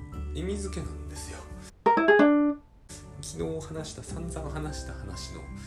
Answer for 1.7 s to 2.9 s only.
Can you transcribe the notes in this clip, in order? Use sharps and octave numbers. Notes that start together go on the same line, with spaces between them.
A#4
E4
G#4
D4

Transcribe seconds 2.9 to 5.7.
昨日話した散々話した話の